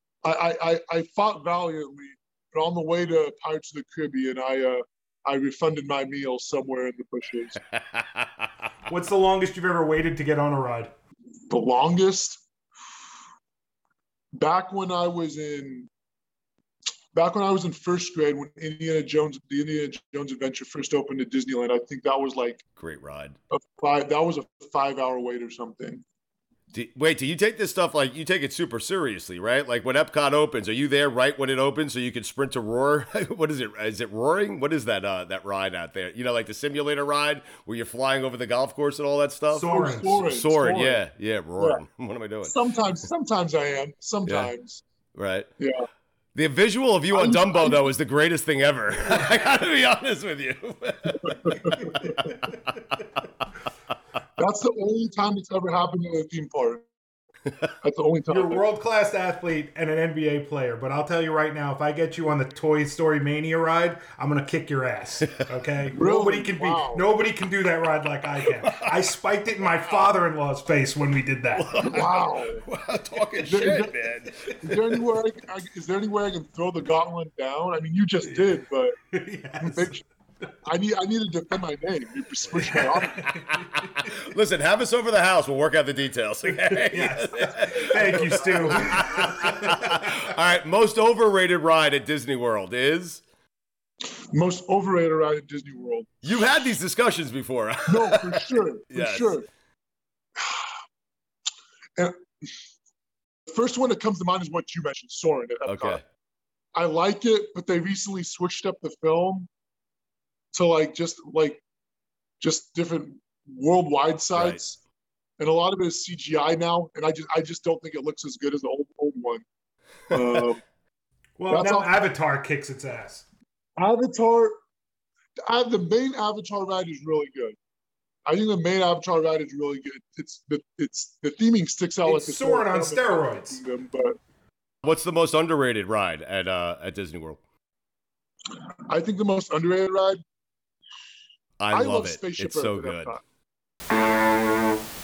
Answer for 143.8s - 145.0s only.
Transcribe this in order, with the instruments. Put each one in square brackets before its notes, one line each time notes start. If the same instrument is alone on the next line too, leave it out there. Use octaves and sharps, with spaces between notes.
[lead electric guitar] A2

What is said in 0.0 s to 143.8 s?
I, I, I fought valiantly, but on the way to Pirates of the Caribbean, I uh, I refunded my meal somewhere in the bushes. What's the longest you've ever waited to get on a ride? The longest? Back when I was in back when I was in first grade when Indiana Jones the Indiana Jones Adventure first opened at Disneyland, I think that was like great ride. A five that was a five hour wait or something. Do, wait, do you take this stuff like you take it super seriously, right? Like when Epcot opens, are you there right when it opens so you can sprint to roar? what is it? Is it roaring? What is that uh, that ride out there? You know, like the simulator ride where you're flying over the golf course and all that stuff. Soaring, soaring, soaring. yeah, yeah, roaring. Yeah. What am I doing? Sometimes, sometimes I am. Sometimes, yeah. right? Yeah. The visual of you on I'm, Dumbo I'm, though is the greatest thing ever. I gotta be honest with you. That's the only time it's ever happened in a theme park. That's the only time. You're a world class athlete and an NBA player, but I'll tell you right now, if I get you on the Toy Story Mania ride, I'm gonna kick your ass. Okay? really? Nobody can wow. be nobody can do that ride like I can. I spiked it in my father in law's face when we did that. wow. wow talking is there, shit, man. Is there anywhere I, is there anywhere I can throw the gauntlet down? I mean you just did, but yes. I need I need to defend my name. You push my Listen, have us over the house. We'll work out the details. Okay? yes. Thank you, Stu. All right. Most overrated ride at Disney World is most overrated ride at Disney World. You've had these discussions before. no, for sure, for yes. sure. And the first one that comes to mind is what you mentioned, Soarin' at Epcot. Okay. I like it, but they recently switched up the film to like just like just different worldwide sites. Right. And a lot of it is CGI now, and I just I just don't think it looks as good as the old old one. Um, well, now all. Avatar kicks its ass. Avatar, uh, the main Avatar ride is really good. I think the main Avatar ride is really good. It's the it's the theming sticks out it's like a sword on steroids. Kingdom, but what's the most underrated ride at uh, at Disney World? I think the most underrated ride I, I love, love, it. Spaceship it's Earth so good.